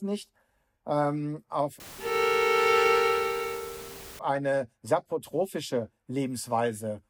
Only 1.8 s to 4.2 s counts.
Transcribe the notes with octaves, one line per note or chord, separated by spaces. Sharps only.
G4 A4 A#4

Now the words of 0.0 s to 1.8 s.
nicht, ähm, auf